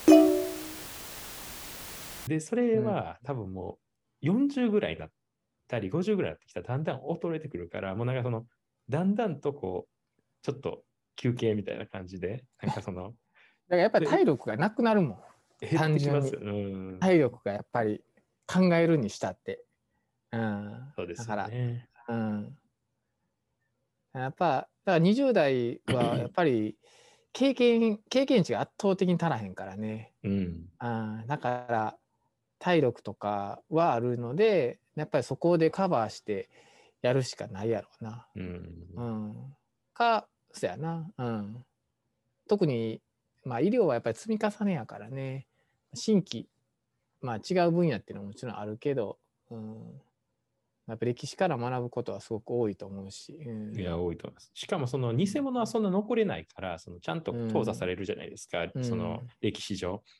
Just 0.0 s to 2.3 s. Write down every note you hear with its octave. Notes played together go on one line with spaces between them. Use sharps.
D#4 F#4 D5 E5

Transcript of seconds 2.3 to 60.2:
で、それは多分も う40ぐらいになっ たり、50ぐらいになってきたらだんだん衰えてくるから、もうなんかその、だんだんとこう、ちょっと休憩みたいな感じで、なんかその、だからやっぱり体力がなくなるもん。減ってきますよ。うん。体力がやっぱり考えるにしたって。うん。そうですだから。うん。やっぱ、だから20代はやっぱり 経験、経験値が圧倒的に足らへんからね。うん。うん。だから、体力とかはあるので、やっぱりそこでカバーしてやるしかないやろうな。うん。うん。か、そやな。うん。特に、まあ医療はやっぱり積み重ねやからね。新規、まあ違う分野っていうのはもちろんあるけど、うん。やっぱ歴史から学ぶことはすごく多いと思うし。うん、いや、多いと思います。しかも、その偽物はそんな残れないから、そのちゃんと淘汰されるじゃないですか、うんその歴史上。